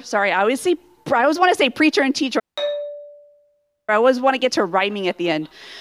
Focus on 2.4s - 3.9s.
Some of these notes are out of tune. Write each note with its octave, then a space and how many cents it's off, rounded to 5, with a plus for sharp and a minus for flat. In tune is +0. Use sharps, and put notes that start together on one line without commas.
D5 -10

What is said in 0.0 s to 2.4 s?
Sorry, I always say I always want to say preacher and teacher.